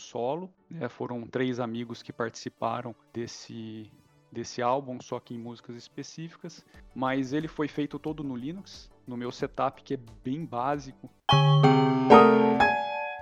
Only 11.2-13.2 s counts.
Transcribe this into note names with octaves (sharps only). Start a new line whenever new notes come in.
D3 G#5 C#6 G7
C3 G#4 G5
A3 A#4 D5 F#5 A5 D#6
G#5 G#6